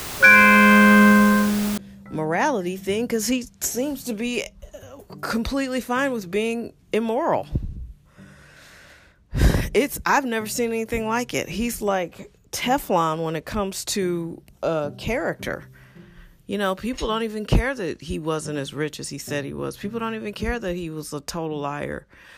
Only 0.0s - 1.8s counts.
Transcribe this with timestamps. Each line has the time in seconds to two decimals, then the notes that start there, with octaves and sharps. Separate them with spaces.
0.23 G#3 C5 F#6 G#6 D7